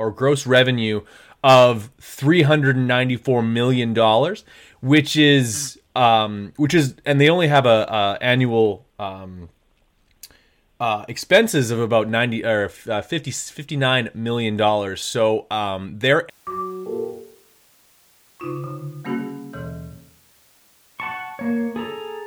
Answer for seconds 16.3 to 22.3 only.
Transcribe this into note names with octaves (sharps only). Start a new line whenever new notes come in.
F#3 D6
A#2 G4 A4
C#3 D#4 F4 C#6
D3
G3 A#3 C#4 F#4 G#4
D#2 B2 E3 C#5 G6
F#5 A5 C#6
A#3 C#5
G#4 A4 A#5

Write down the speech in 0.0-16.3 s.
or gross revenue of three hundred and ninety-four million dollars, which is um, which is, and they only have a, a annual um, uh, expenses of about 90 or uh, 50 59 million dollars. So um, their